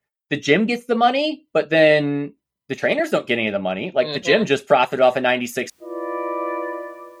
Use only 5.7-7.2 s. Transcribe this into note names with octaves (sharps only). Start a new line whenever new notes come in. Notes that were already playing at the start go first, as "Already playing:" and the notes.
E4 F4 B4 D5 D#5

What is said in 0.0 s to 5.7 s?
the gym gets the money, but then the trainers don't get any of the money. Like the Mhm. gym just profited off of 96